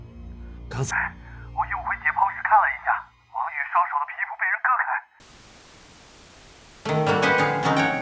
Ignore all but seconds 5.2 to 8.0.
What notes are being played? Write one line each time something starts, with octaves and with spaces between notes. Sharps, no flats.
D#3 A3
G3 A3 A#3 F#4
G4 B4 C5 D#5 F#5 G#5
A2 D3 F3 G#4 F5
C3 F3 F#3 C4 C#4 D#4
C#5 F#5 G5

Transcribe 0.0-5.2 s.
刚才我又回解剖室看了一下，王宇双手的皮肤被人割开，